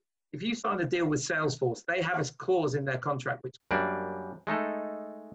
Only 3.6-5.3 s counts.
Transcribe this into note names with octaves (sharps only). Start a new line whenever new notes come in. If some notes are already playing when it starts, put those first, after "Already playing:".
F#2 G3 A#3 D4 D5
G#3 A3 D#4 A4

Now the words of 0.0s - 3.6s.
If you sign a deal with Salesforce, they have a clause in their contract which